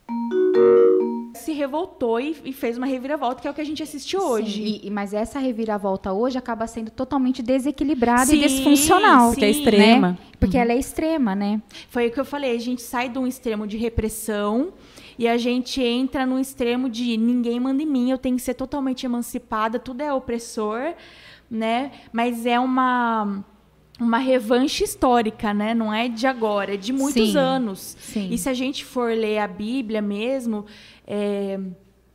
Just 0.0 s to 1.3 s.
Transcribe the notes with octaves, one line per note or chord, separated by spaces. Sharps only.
A#3
D#4 F#4
A#3 F#4 A#4
D#4 F#4
A#3